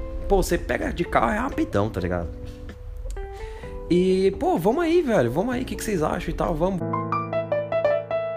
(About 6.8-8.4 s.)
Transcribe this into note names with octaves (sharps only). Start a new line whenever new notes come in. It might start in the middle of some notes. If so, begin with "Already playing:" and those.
Already playing: A2 E3 A#3
C6
D6
E5
D5
E5
D5
E5
E5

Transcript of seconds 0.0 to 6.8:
pô, você pega de carro é rapidão, tá ligado? E, pô, vamos aí, velho, vamos aí, o que, que vocês acham e tal, vamos,